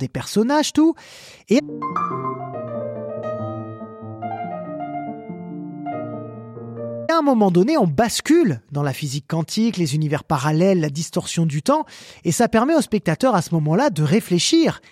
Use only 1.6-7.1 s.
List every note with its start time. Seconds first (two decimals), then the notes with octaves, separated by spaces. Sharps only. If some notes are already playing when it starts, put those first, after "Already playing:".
Already playing: D3
1.69 A#3
1.82 C6
1.90 F3
1.96 D6
2.10 C3 C6
2.24 C6
2.31 C3
2.39 F5
2.54 A#2 D#5
2.67 D5
2.75 A3
2.81 C5
2.95 A3 D5
3.09 D#5
3.16 A#2
3.23 D#5
3.38 A2
3.59 A3
3.80 A3
4.01 A2
4.22 A3 F5
4.31 G5
4.37 F5
4.43 F3
4.51 D#5
4.65 D3 D#5
4.80 F5
4.86 D3
4.94 F5
5.07 A3
5.29 F3
5.50 D3
5.71 D3
5.86 F5
5.92 A#2 D#5
6.13 A3
6.35 A3
6.55 A#2
6.76 A#3 D5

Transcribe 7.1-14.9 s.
à un moment donné, on bascule dans la physique quantique, les univers parallèles, la distorsion du temps, et ça permet au spectateur à ce moment-là de réfléchir